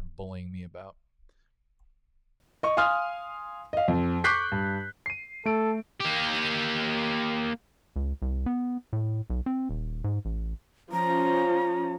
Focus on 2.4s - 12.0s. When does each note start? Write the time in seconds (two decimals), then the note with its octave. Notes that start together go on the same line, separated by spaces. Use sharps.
2.63 D#5 C#6
2.77 F5 G#5 C6 D#6 F6
3.73 D#5 F5
3.88 F2
4.24 C#6 D6 F#6 G6 B6 C7
4.52 G2
5.06 C7 D#7
5.45 A3 A4 D7
6.00 A#3 G4
7.96 C#2
8.22 C2
8.46 B3
8.93 A2
9.30 B1
9.46 C4
9.69 D#1
10.04 G#2
10.25 A1
10.92 F3 C#4 A#5